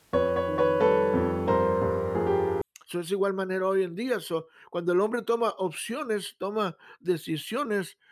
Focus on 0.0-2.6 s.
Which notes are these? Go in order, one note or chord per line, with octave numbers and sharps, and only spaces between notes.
F2 B4 C#5
B4 C#5
D#3
B4 C#5
G3 A4 B4
F2
G2 A#4 C5
G2
F3 G#4
G4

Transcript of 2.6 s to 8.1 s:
Eso es igual manera hoy en día. cuando el hombre toma opciones, toma decisiones